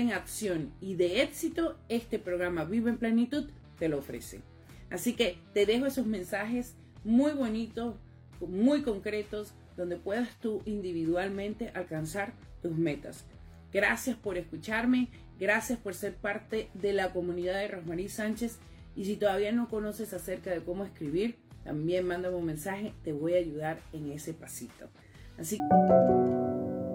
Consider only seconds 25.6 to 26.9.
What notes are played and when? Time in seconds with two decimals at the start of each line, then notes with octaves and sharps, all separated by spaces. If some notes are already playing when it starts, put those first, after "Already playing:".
Already playing: D4 F#5
25.71 F#3 D5 F#5
25.89 C5 E5
26.00 B3
26.09 F#4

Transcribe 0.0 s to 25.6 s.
en acción y de éxito, este programa Vive en Plenitud te lo ofrece. Así que te dejo esos mensajes muy bonitos, muy concretos, donde puedas tú individualmente alcanzar tus metas. Gracias por escucharme, gracias por ser parte de la comunidad de Rosmarie Sánchez y si todavía no conoces acerca de cómo escribir, también mándame un mensaje, te voy a ayudar en ese pasito. Así